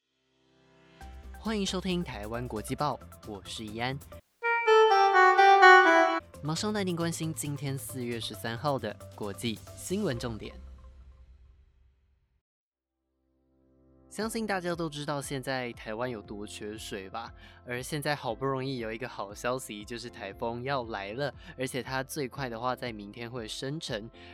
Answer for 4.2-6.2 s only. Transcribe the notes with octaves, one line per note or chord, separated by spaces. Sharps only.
A#4
A4
G4
F#4
G4
F#4
E4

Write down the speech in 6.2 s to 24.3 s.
马上带您关心今天四月十三号的国际新闻重点。相信大家都知道现在台湾有多缺水吧？而现在好不容易有一个好消息，就是台风要来了，而且它最快的话在明天会生成。